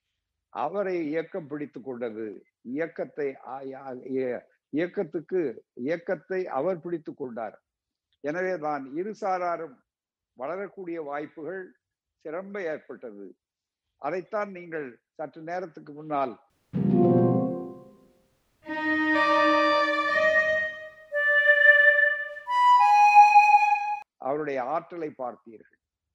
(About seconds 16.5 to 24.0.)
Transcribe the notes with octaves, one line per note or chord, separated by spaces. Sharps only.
C#3 F3 G3 A#3
B3 F4 F#4
B2 C4 C5
G#3
D#4
D5
D#5
D5
B5
G#5